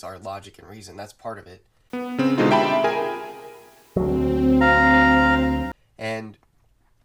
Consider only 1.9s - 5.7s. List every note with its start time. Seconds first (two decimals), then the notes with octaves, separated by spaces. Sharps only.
1.93 B3
2.18 C#3 C4
2.38 B2 D3 G#3 C4 D#4 F4
2.49 F4 G4 E5 G5 A5 B5
2.84 G#4 A#4 G#5
3.96 D2 F#3 C4
4.61 F5 A#5